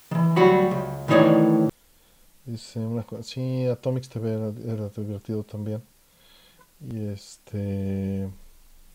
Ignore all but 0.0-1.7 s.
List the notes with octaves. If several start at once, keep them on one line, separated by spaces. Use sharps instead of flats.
D#3 E3
D2 F#3 G3 F#4 B5
C#2
A2 D#3 E3 D#4 C#5 D5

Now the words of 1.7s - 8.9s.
dice una cosa. Sí, Atomics TV era, era divertido también. Y este.